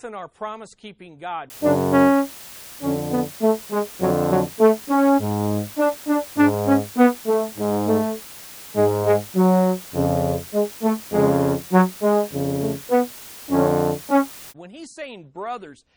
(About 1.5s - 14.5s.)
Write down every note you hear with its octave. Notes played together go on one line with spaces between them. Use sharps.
F#2 C#3 D4
C#4
F2 D3 C#4
B3
A3
G#3
F2 D3 F#3
F#3
A3
C#4
G#2
D4
D4
G#2 D4
C#4
B3
A3
G#2
A3
G#2 G#3
G#3
F#3
F2 C#3
G#3
A3
F2 C#3 G#3
F#3
G#3
F2 C#3
A3
B3
F2 D3 C#4
C#4